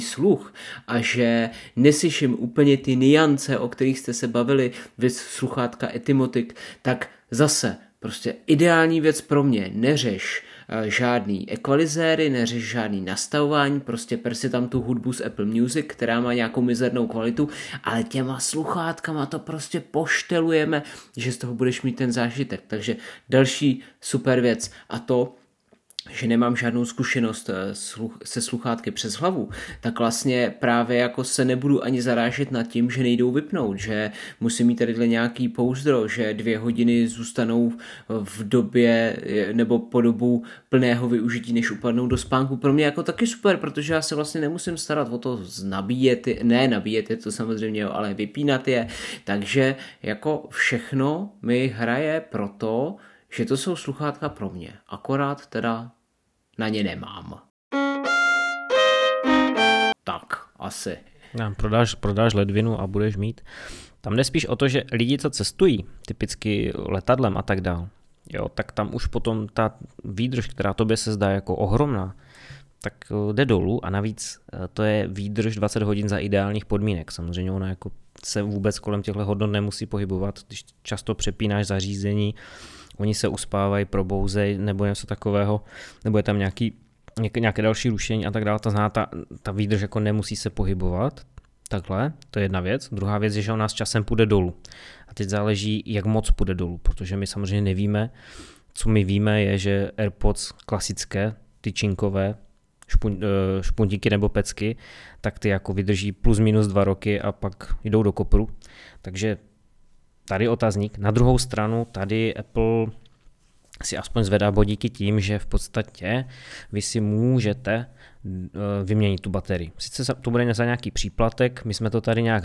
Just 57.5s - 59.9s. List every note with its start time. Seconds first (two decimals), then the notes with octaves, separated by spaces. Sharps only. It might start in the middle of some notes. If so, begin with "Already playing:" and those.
57.72 C#4
58.06 F5
58.70 C5 D#5
59.23 C4 D#4
59.55 A3 G5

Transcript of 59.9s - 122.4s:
Tak, asi. No, prodáš, prodáš ledvinu a budeš mít. Tam jde spíš o to, že lidi, co cestují, typicky letadlem a tak dál, jo, tak tam už potom ta výdrž, která tobě se zdá jako ohromná, tak eh, jde dolů a navíc eh, to je výdrž 20 hodin za ideálních podmínek. Samozřejmě ona jako se vůbec kolem těchto hodnot nemusí pohybovat, když často přepínáš zařízení, oni se uspávají, probouzej nebo něco takového, nebo je tam nějaký nějaké další rušení a tak dále, znamená, ta, ta výdrž jako nemusí se pohybovat, takhle, to je jedna věc. Druhá věc je, že ona s časem půjde dolů. A teď záleží, jak moc půjde dolů, protože my samozřejmě nevíme, co my víme je, že AirPods klasické, ty činkové, špun, eh, špuntíky nebo pecky, tak ty jako vydrží plus minus dva roky a pak jdou do kopru. Takže tady otazník. Na druhou stranu tady Apple si aspoň zvedá bodíky tím, že v podstatě vy si můžete eh, vyměnit tu baterii. Sice to bude za nějaký příplatek, my jsme to tady nějak